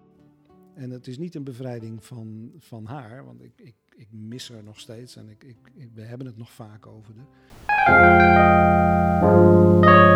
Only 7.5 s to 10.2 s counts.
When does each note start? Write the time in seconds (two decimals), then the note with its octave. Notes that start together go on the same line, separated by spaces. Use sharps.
7.69 G#5
7.78 G5
7.86 F2 C3 F3 G#3 F5
8.03 G5
8.20 G5
8.36 D#5
9.21 G2 F3 G#3
9.83 D#5
9.88 C#5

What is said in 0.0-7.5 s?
En het is niet een bevrijding van, van haar, want ik, ik, ik mis haar nog steeds en ik, ik, we hebben het nog vaak over de.